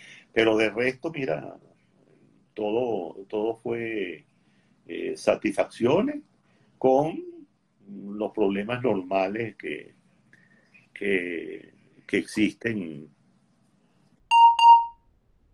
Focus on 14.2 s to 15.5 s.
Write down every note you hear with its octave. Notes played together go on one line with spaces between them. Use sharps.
A#5
A#5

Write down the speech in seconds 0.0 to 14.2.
Pero de resto, mira, todo, todo fue eh, satisfacciones con los problemas normales que, que, existen